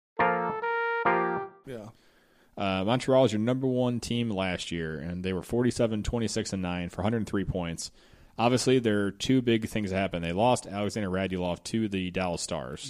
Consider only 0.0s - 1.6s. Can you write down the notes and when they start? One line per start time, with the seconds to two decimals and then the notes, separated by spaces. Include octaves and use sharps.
0.19 F3 A#3 F4 A4 A#4
0.62 A#4
1.05 F3 A#3 F4 G4 A#4